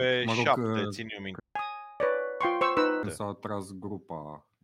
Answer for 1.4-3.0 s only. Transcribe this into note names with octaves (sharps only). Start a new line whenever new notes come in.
G#5 D#6
B4 C#5 D5
F4 G5 C6 C#6
C5 C#6 E6
D#4 B4 E6